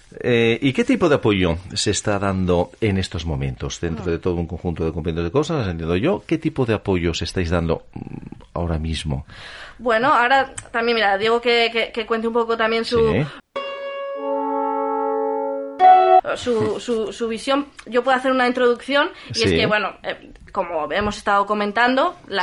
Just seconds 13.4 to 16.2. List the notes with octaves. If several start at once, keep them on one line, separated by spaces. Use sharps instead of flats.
C#5
C#4 A4
F#4 E5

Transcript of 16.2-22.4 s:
su, su, visión. Yo puedo hacer una introducción y es que, bueno, eh, como hemos estado comentando, la